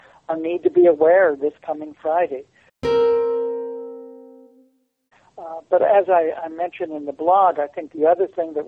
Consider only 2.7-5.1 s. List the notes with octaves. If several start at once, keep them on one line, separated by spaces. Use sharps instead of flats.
C4 A#4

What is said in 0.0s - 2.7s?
uh, need to be aware this coming Friday.